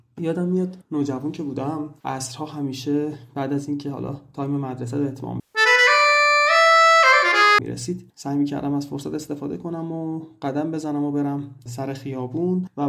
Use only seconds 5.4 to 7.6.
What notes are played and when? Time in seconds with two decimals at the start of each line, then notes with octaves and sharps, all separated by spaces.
5.56 A4
5.66 B4
5.77 B4
5.87 D5
6.50 E5
7.03 C5
7.13 D5
7.24 F4
7.33 G#4